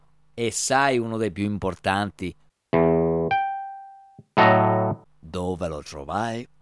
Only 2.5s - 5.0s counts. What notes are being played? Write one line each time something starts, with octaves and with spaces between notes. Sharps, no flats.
E2
G5
A2 F#3 A4 D#5 A#5